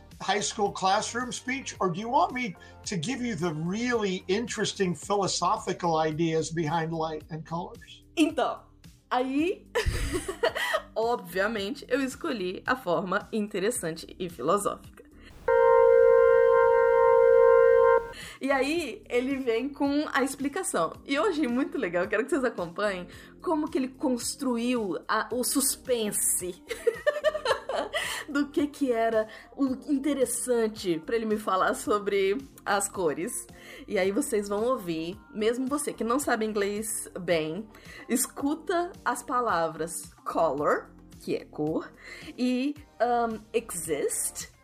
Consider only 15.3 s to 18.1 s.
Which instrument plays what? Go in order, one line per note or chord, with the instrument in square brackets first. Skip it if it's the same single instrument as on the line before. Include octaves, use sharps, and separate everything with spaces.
[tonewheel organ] A#4 C5